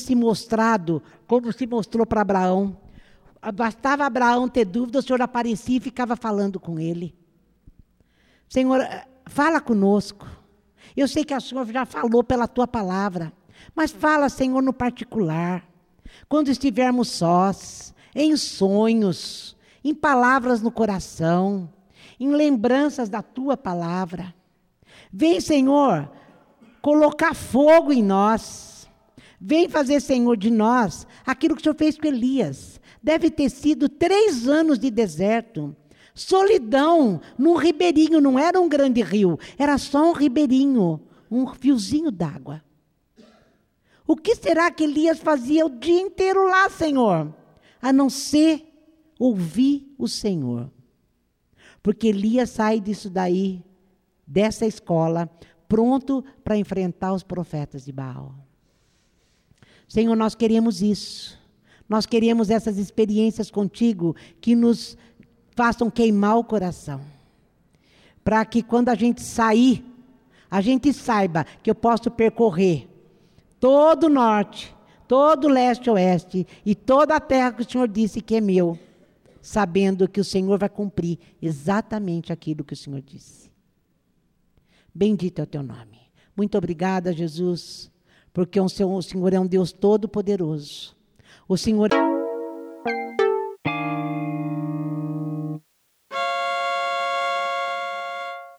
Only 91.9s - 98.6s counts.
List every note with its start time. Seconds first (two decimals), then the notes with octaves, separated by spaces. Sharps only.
91.91 C#4 E4 A#4
92.86 A#3 G5 C7
93.19 G4 A4
93.66 D#3 D4 F5 G#5 D6
96.12 C#5 F5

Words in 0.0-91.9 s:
se mostrado como se mostrou para Abraão. Bastava Abraão ter dúvida, o Senhor aparecia e ficava falando com ele. Senhor, fala conosco. Eu sei que o Senhor já falou pela tua palavra, mas fala, Senhor, no particular. Quando estivermos sós, em sonhos, em palavras no coração, em lembranças da tua palavra. Vem, Senhor, colocar fogo em nós. Vem fazer, Senhor, de nós aquilo que o Senhor fez com Elias. Deve ter sido três anos de deserto. Solidão num ribeirinho, não era um grande rio, era só um ribeirinho, um fiozinho d'água. O que será que Elias fazia o dia inteiro lá, Senhor? A não ser ouvir o Senhor. Porque Elias sai disso daí, dessa escola, pronto para enfrentar os profetas de Baal. Senhor, nós queremos isso. Nós queremos essas experiências contigo que nos façam queimar o coração. Para que quando a gente sair, a gente saiba que eu posso percorrer todo o norte, todo o leste oeste e toda a terra que o Senhor disse que é meu, sabendo que o Senhor vai cumprir exatamente aquilo que o Senhor disse. Bendito é o teu nome. Muito obrigada, Jesus, porque o Senhor é um Deus todo-poderoso. O Senhor